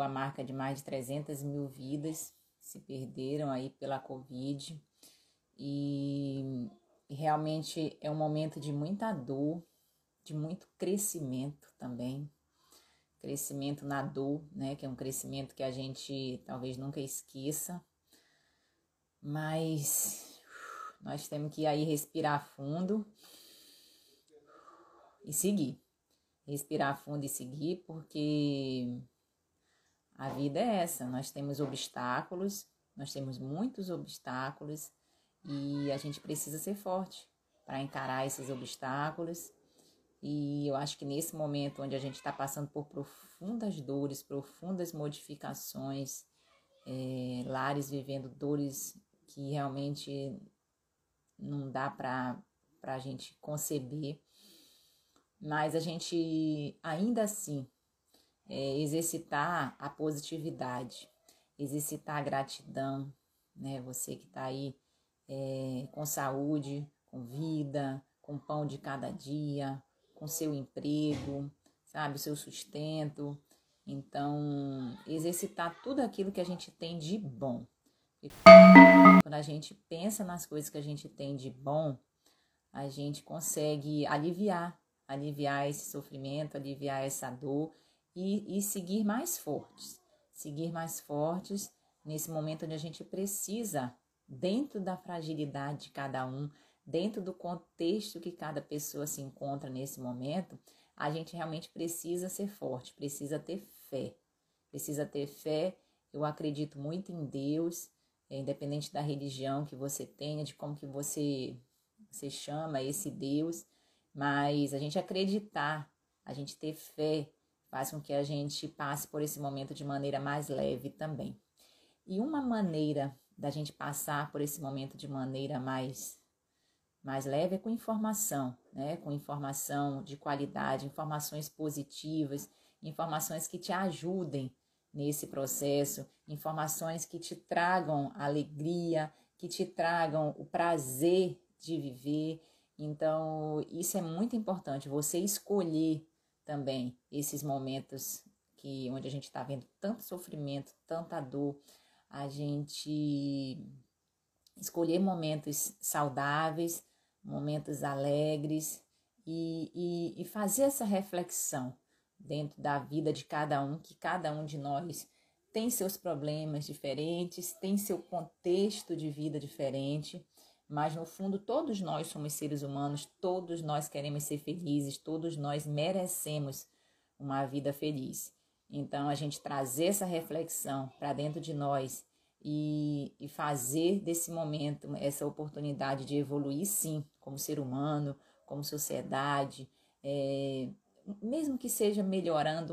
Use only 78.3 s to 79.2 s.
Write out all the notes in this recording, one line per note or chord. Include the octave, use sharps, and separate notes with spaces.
F#3 E5
C#4
F#3